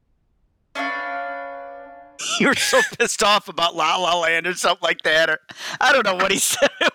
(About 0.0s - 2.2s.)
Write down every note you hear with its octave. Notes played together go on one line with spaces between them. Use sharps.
C#4 D4 B4 F5